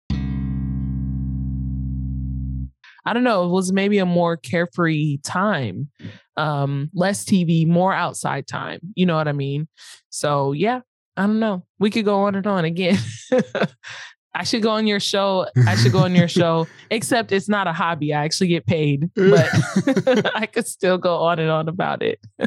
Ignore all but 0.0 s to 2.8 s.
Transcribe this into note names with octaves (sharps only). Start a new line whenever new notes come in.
C2 D3